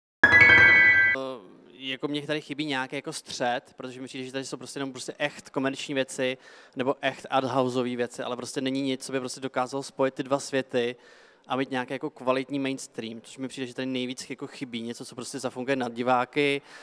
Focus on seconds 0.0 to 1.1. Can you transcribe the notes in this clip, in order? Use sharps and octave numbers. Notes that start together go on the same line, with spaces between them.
G#6
B6
C#7
G6
B6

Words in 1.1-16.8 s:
uh, jako mě tady chybí nějaký jako střed, protože mi přijde, že tady jsou prostě jenom prostě echt komerční věci, nebo echt arthouseové věci, ale prostě není nic, co by prostě dokázalo spojit ty dva světy a mít nějaký jako kvalitní mainstream, což mi přijde, že tady nejvíc jako chybí, něco, co prostě zafunguje na diváky,